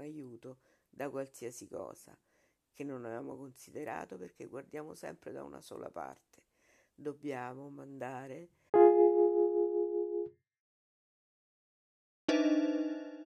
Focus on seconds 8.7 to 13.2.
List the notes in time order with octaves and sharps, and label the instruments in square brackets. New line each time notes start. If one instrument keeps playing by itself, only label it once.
[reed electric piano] F4 G#4
[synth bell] D4 D#4 B4 C5 D#5 E5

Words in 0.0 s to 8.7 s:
aiuto da qualsiasi cosa che non avevamo considerato perché guardiamo sempre da una sola parte. Dobbiamo mandare